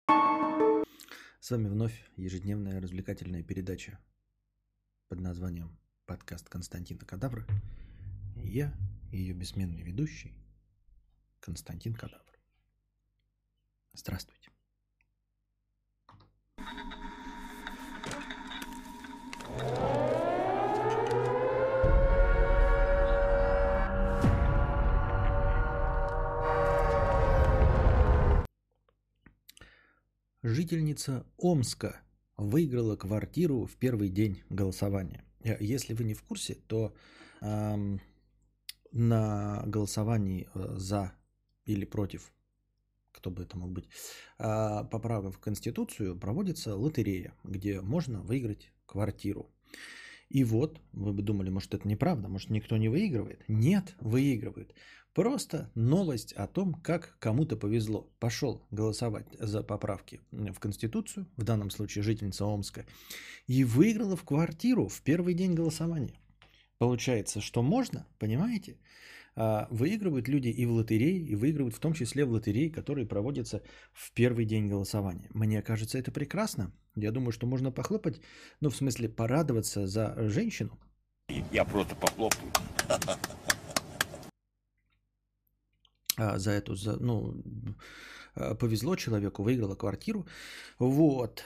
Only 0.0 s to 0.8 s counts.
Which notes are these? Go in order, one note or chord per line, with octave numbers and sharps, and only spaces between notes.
D#4 A5 C#6
D#4
D#4
A4